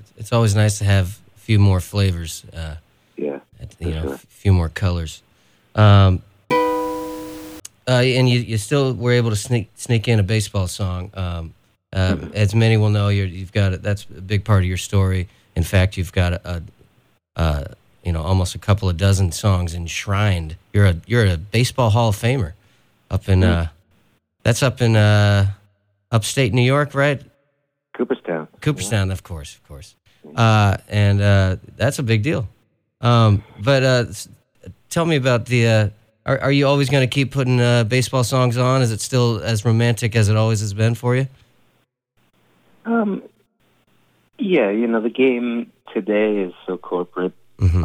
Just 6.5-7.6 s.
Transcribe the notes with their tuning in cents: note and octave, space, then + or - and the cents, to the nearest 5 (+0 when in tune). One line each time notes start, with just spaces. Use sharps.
D#4 +0 B4 +0 G5 -20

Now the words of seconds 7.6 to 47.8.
uh, and you, you still were able to sneak sneak in a baseball song. Um, Uh, as many will know, you're, you've got a, that's a big part of your story. In fact, you've got a, a, a you know almost a couple of dozen songs enshrined. You're a you're a baseball Hall of Famer up in uh, that's up in uh, upstate New York, right? Cooperstown. Cooperstown, of course, of course. Uh, and uh, that's a big deal. Um, but uh, tell me about the. Uh, are, are you always going to keep putting uh, baseball songs on? Is it still as romantic as it always has been for you? Um, yeah, you know, the game today is so corporate Mhm.